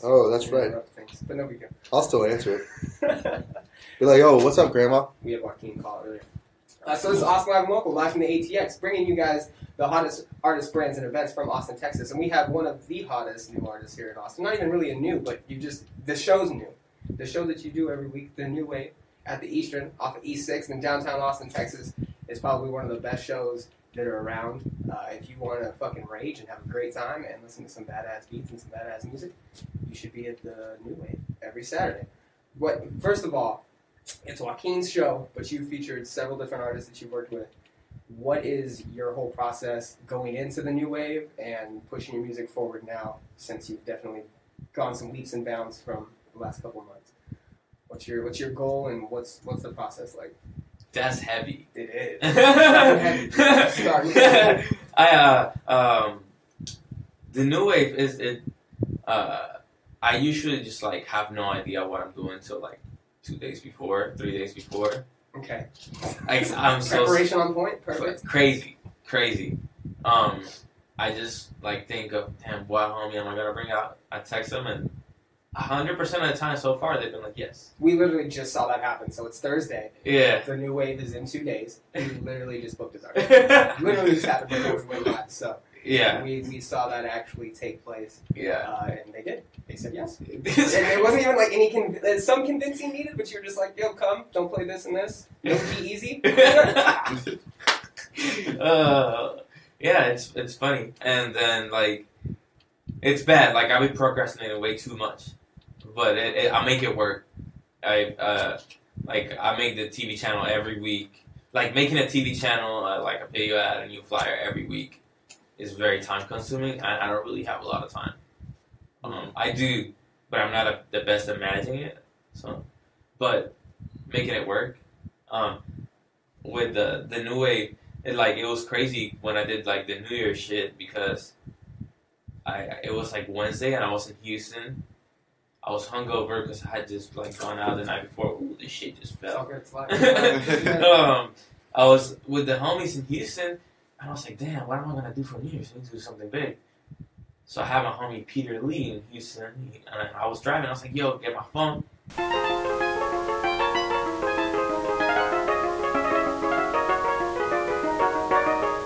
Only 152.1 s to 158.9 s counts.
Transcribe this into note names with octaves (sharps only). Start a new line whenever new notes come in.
F4 A5
G#4 C5 A#5
A5
F4
G#4 C5
F4 G#5
A4
C#5
F4
A4 C#5
F4 G5
A#4 C#5 A5
F4 B5
A#4 C#5 A5
E4
G#4 C5 G#5
E4 A5
G#4 C5
D#4
G#4 C5
D#4 G#5
F5
G#4 C5 F#5
F4 E5
G#4 C#5 D#5
F4
G#4 C#5
C#4 E5
D#5
E4 G#4 C#5 E5
C#4
E4 G#4 C#5
F5
F#4 E5
A#4 C#5 D#5
F#4 C#5
A#4 C#5
F4
G#4 B4
F4 D5
G#4 B4
D#4
F#4 A#4 C#5
D#4
F#4 A#4 C#5 D5
D#4 D#5
G#4 C#5